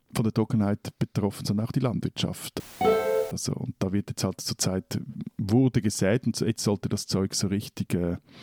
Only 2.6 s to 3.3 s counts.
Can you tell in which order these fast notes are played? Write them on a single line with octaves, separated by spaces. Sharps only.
F#5 A4 E5 C5